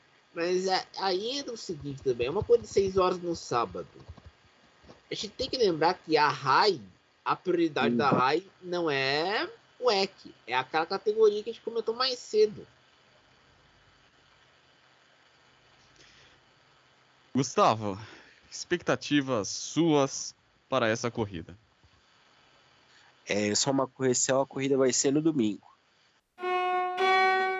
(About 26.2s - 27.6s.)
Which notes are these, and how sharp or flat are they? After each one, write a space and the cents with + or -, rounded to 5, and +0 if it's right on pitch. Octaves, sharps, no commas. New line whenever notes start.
F#4 -30
F#4 +35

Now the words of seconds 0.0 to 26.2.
Mas é, aí é o seguinte também, é uma coisa de 6 horas no sábado. A gente tem que lembrar que a RAI, a prioridade da RAI não é o EC, é aquela categoria que a gente comentou mais cedo. Gustavo, expectativas suas para essa corrida? É só uma correção, a corrida vai ser no domingo.